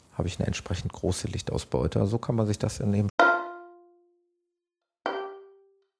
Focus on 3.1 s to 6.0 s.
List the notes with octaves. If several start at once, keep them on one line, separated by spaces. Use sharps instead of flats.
F4
G4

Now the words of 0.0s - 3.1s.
habe ich eine entsprechend große Lichtausbeute. Also so kann man sich das eben